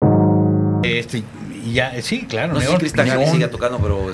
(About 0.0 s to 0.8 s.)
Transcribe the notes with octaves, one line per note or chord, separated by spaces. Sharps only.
G#2 D#3 F#3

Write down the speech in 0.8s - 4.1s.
Este, y ya, eh, sí, claro, no sé si Neón. Cristal Neón. siga tocando, pero.